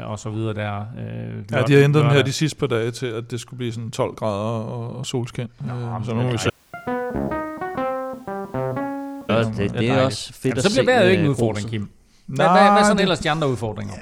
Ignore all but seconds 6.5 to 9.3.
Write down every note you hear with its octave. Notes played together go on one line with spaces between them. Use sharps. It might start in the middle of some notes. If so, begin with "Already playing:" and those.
F5
B3
C#2
D#4
F#4
C4
G3
C3
C#4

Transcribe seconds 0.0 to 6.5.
øh, og så videre der. Øh, Ja, de har ændret den her de sidste par dage til, at det skulle blive sådan 12 grader og, og solskin. Nå, Øh, så nu må vi det se.